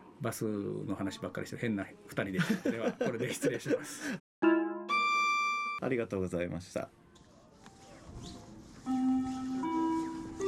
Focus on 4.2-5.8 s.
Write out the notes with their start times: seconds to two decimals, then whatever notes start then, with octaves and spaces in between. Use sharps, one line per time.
4.42 G#3 E4 F4
4.90 D6